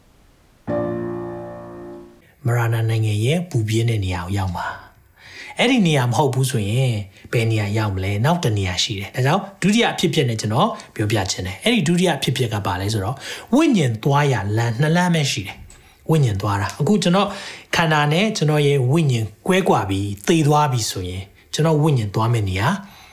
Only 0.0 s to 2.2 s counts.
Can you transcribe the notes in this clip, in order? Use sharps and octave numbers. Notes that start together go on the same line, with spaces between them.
A#1 F2 F4 D5